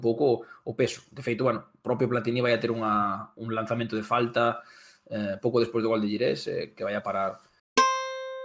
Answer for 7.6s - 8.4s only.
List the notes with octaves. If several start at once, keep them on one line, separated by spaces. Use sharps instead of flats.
C5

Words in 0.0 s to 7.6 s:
pouco o peso. De feito, bueno, propio Platini vai a ter unha, un lanzamento de falta eh, pouco despois do gol de Girés, eh, que vai a parar